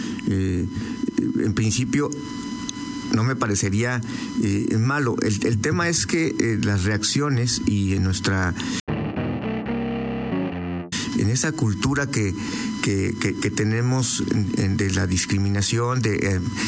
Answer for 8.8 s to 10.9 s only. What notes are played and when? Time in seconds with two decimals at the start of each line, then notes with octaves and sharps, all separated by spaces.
8.88 G1 D#2 A2 D3
9.16 E2 G#2 B2 D#3
9.42 B1 F#3 A3
9.66 C2 A#3
10.31 G#1 F#3 C#4
10.52 F2